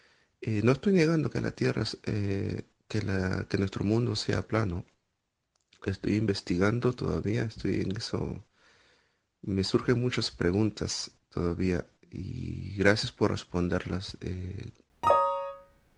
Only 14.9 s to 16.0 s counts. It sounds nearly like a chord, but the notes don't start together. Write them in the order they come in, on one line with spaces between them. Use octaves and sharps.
A#5 D#6 C#5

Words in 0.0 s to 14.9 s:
Eh, no estoy negando que la Tierra, eh, que, que nuestro mundo sea plano. Estoy investigando todavía, estoy en eso. Me surgen muchas preguntas todavía y gracias por responderlas,